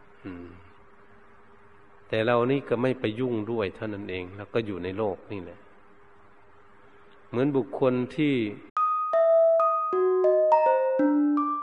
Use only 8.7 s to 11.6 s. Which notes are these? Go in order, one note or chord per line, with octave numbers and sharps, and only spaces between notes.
D#6
E5
D#6
F#4
D#5
A#5
C5
D4
D6